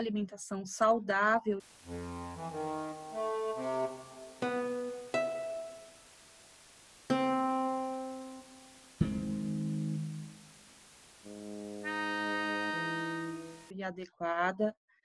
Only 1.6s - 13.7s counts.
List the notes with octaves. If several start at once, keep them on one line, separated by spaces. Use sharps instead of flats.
F2
E3
D#3
A3
C3
B3
E5
C4
D#3 G#3 A#3 C4
G#2
D#4
E3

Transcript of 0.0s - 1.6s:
alimentação saudável